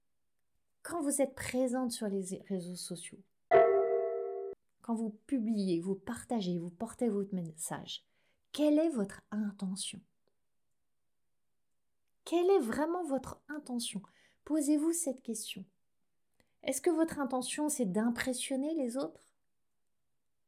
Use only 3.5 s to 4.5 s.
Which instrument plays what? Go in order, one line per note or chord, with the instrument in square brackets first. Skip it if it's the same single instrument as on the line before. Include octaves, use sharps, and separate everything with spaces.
[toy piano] G4 A#4 E5 F5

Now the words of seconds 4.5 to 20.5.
quand vous publiez, vous partagez, vous portez votre message, quelle est votre intention? Quelle est vraiment votre intention? Posez-vous cette question. Est-ce que votre intention, c'est d'impressionner les autres?